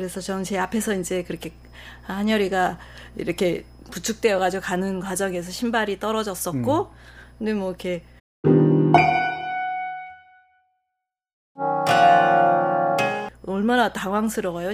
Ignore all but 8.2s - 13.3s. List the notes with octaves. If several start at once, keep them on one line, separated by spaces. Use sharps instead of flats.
B2 D#3 F3 G3 B3 D4
F#5 F#6 D7
D#3 F#3 C#4
A#2 F3 F#5
G#3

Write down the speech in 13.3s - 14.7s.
얼마나 당황스러워요.